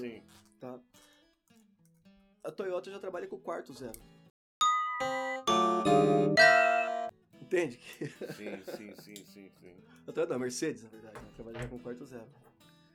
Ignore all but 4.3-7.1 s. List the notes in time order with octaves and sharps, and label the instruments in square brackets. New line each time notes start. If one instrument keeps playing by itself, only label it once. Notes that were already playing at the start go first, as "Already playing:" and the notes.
[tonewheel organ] B5 [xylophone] D#6
[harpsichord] C4
[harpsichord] F#3 A3 [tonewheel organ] F4 [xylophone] D6
[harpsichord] C#2 F4 D#6 [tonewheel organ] D#3 G3 D4
[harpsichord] A#3 E4 F4 [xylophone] E5 G6 A#6 [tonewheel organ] F5 E6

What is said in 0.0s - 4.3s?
Sim, sim. Tá? A Toyota já trabalha com o quarto zero.